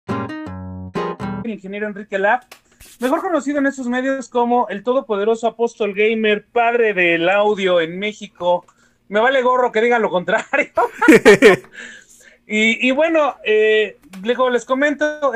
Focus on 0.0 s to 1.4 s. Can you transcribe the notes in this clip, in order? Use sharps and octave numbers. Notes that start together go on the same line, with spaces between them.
G2 A#2 G3 G#3 A#3 C#4
D#4
F#2
F3 G3 B3 G#4 A#4 D#5
B1 E2 G3